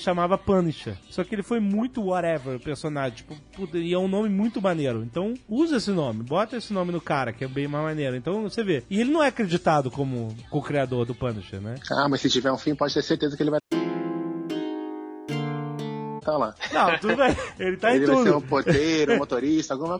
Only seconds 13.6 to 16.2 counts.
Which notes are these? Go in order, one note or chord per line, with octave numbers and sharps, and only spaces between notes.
E3 F3 G#3 C4
D#4 F#4 G#4
D3 A#3 F5 C6
A3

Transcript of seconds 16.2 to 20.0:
estar lá. Não, tudo Ele tá ele em vai tudo. ser um porteiro, um motorista, alguma